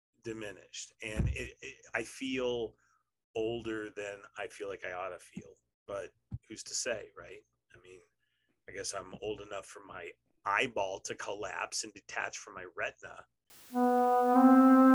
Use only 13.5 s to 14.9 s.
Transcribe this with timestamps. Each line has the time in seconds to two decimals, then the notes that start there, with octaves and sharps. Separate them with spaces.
13.73 B3
14.35 C4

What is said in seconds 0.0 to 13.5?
diminished, and it, it I feel older than I feel like I ought to feel. But who's to say, right? I mean, I guess I'm old enough for my eyeball to collapse and detach from my retina.